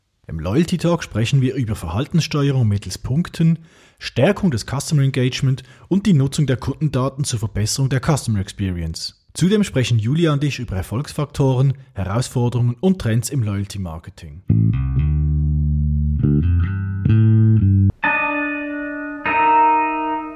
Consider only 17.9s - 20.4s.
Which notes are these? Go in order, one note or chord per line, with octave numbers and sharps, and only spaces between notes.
D4 D#5 A5
D#4 A#4 E5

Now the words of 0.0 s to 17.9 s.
Im Loyalty Talk sprechen wir über Verhaltenssteuerung mittels Punkten, Stärkung des Customer Engagement und die Nutzung der Kundendaten zur Verbesserung der Customer Experience. Zudem sprechen Julia und ich über Erfolgsfaktoren, Herausforderungen und Trends im Loyalty Marketing.